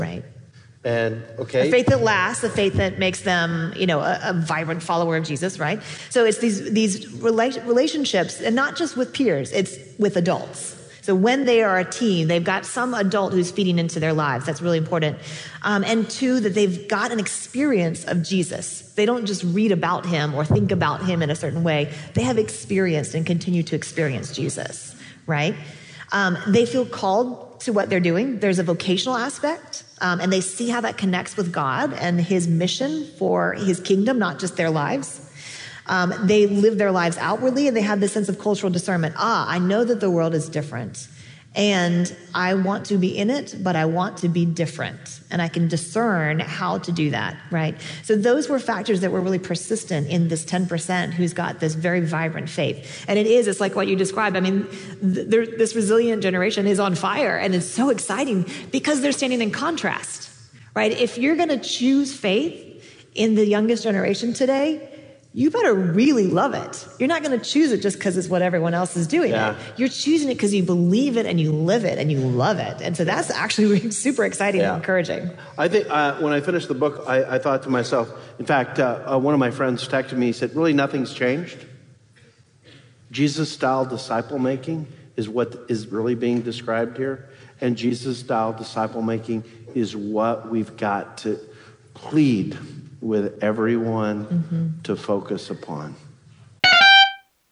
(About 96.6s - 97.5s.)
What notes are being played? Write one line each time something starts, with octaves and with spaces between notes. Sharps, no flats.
F#5
F5
G5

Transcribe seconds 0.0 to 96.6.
Right. And, okay. A faith that lasts, a faith that makes them, you know, a, a vibrant follower of Jesus, right? So it's these these rela- relationships, and not just with peers; it's with adults. So when they are a teen, they've got some adult who's feeding into their lives. That's really important. Um, and two, that they've got an experience of Jesus. They don't just read about him or think about him in a certain way. They have experienced and continue to experience Jesus, right? Um, they feel called to what they're doing. There's a vocational aspect, um, and they see how that connects with God and His mission for His kingdom, not just their lives. Um, they live their lives outwardly, and they have this sense of cultural discernment. Ah, I know that the world is different, and I want to be in it, but I want to be different, and I can discern how to do that. Right. So those were factors that were really persistent in this 10% who's got this very vibrant faith, and it is. It's like what you described. I mean, th- this resilient generation is on fire, and it's so exciting because they're standing in contrast. Right. If you're going to choose faith in the youngest generation today, you better really love it. You're not going to choose it just because it's what everyone else is doing. Yeah. You're choosing it because you believe it and you live it and you love it. And so that's actually super exciting Yeah. and encouraging. I think uh, when I finished the book, I, I thought to myself, in fact, uh, uh, one of my friends texted me, he said, Really, nothing's changed? Jesus style disciple making is what is really being described here. And Jesus style disciple making is what we've got to plead with everyone to focus upon.